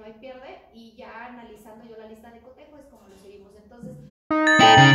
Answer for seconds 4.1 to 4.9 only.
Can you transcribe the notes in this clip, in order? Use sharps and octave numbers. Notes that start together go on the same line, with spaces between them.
D#4
A6
E4 A4 G5 F#7
C#3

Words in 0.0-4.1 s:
no hay pierde, y ya analizando yo la lista de cotejo es como lo seguimos. Entonces,